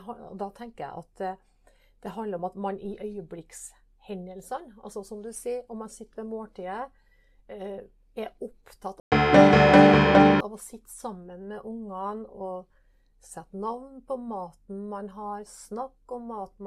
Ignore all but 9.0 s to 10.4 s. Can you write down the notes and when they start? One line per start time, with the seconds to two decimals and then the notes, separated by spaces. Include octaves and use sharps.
9.12 D2
9.33 D3 G3 D4
9.53 D2
9.73 D3 G3 D4
9.93 D2
10.13 D3 G3 D4